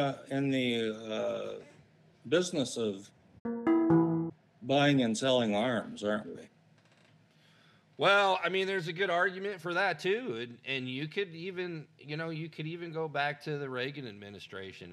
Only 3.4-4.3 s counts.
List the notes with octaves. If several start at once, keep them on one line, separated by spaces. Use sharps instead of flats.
A#3
E4
E3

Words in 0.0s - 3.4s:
uh, in the uh, business of